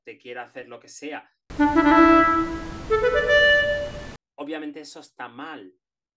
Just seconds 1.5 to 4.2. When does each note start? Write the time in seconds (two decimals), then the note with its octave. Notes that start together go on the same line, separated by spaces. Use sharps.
1.59 D4
1.75 E4
1.83 D4
1.92 E4
2.90 A4
3.02 B4
3.14 D5
3.27 D5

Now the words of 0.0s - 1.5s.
te quiera hacer lo que sea,